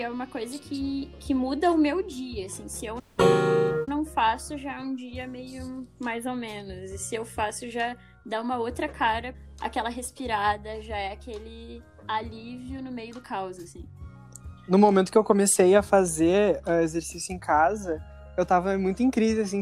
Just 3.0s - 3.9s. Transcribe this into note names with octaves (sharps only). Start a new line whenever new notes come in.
C3 D#3 F#3 A#3 A#4 C#6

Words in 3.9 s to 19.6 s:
não faço, já é um dia meio mais ou menos. E se eu faço, já dá uma outra cara, aquela respirada, já é aquele alívio no meio do caos, assim. No momento que eu comecei a fazer uh, exercício em casa, eu tava muito em crise, assim,